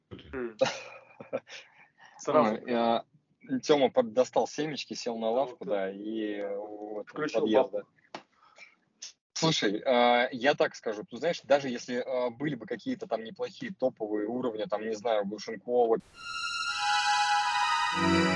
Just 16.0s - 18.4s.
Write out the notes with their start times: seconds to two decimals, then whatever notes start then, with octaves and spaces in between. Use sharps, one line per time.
16.12 E6 F6
16.64 G#5 B5 E6 F#6 G6
17.36 A#5 B5 D#6
17.89 F#2 E3 B5 E6 D7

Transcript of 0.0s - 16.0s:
да. Сразу. Я, Тёма достал семечки, сел на лавку, да, и вот, Включил подъезда. Слушай, а, я так скажу, ты знаешь, даже если а, были бы какие-то там неплохие топовые уровни, там, не знаю, Глушенкова,